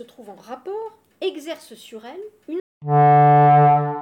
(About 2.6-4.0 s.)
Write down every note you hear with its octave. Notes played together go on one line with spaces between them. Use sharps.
D3